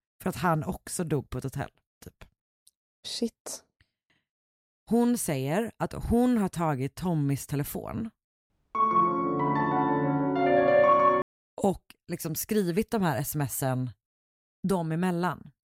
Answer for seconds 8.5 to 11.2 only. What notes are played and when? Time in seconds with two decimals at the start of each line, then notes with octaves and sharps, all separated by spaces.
8.75 A3 C#6
8.91 F3 C#6
9.07 C#4
9.23 D3
9.39 A3 B5
9.55 F3 A5
9.71 C#4 F#5
9.87 D3
10.04 C#4
10.20 F#3
10.35 B2 F5
10.46 D5
10.52 B2 C#5
10.68 C#4 D5
10.84 F#3 C#6
10.99 B2 C#6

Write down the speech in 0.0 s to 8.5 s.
för att han också dog på ett hotell. Typ. Shit. Hon säger att hon har tagit Tommys telefon